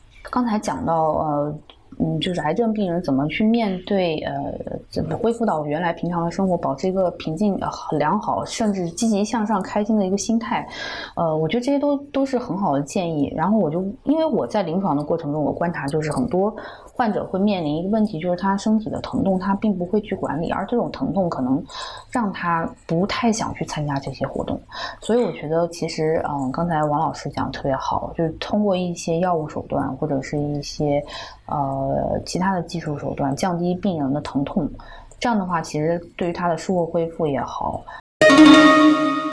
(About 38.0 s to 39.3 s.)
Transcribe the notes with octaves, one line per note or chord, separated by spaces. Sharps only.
D#5
C#4
D#4
C#4
D#5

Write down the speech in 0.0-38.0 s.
刚才讲到呃。嗯，就是癌症病人怎么去面对，呃，怎么恢复到原来平常的生活，保持一个平静、良好，甚至积极向上、开心的一个心态，呃，我觉得这些都都是很好的建议。然后我就因为我在临床的过程中，我观察就是很多。患者会面临一个问题，就是他身体的疼痛，他并不会去管理，而这种疼痛可能让他不太想去参加这些活动。所以我觉得，其实，嗯，刚才王老师讲特别好，就是通过一些药物手段或者是一些呃呃其他的技术手段，降低病人的疼痛。这样的话，其实对于他的术后恢复也好，